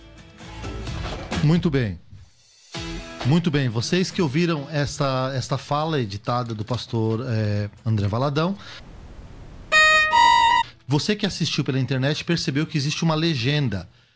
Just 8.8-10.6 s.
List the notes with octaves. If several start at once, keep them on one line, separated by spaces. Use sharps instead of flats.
D#5
A#5 B5